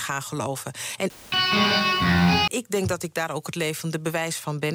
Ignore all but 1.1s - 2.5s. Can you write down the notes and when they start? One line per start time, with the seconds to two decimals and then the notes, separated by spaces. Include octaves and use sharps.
1.34 F#4
1.53 G3 G#3
1.70 F#4
2.01 F2
2.29 G#4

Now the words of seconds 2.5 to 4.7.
ik denk dat ik daar ook het levende bewijs van ben.